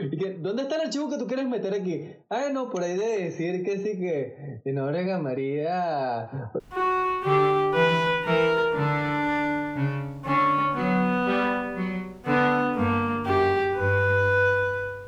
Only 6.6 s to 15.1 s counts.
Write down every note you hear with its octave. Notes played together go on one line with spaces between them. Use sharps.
F#4
D3 G4
E3 B4
E3 A#4
D3 D4
C#3
D3 C#4
F#3 B3
G3
F#3
D3 B3
G2 A#3
F#2 G4
G2 B4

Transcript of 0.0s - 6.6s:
Y que, ¿dónde está el archivo que tú quieres meter aquí? Ah, no, por ahí debe decir que sí que en Obrega María,